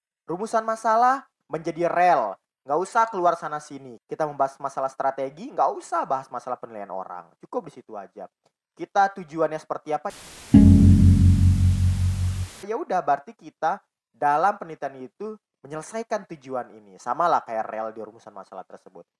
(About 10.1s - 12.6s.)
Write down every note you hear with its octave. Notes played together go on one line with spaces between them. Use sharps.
F#1 F2 G#3 C#4